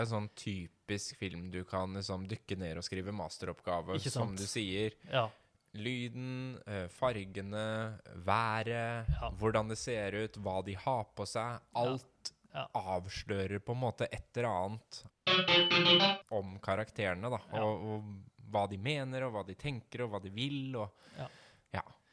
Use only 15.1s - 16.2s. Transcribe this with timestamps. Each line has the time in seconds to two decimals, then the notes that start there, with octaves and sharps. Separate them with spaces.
15.28 F#3
15.48 F3
15.71 F3
15.85 F3
16.00 G3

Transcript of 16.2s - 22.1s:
om karakterene, da. Og, og hva de mener, og hva de tenker, og hva de vil, og Ja. Ja.